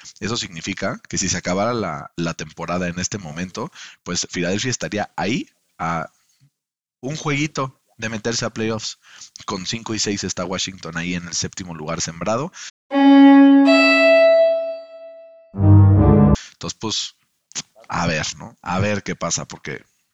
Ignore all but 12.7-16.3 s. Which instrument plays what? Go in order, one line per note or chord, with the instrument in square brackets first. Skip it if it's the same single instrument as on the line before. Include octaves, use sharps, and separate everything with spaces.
[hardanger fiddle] C#4
E5
[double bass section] G2 D#3
C#2 D3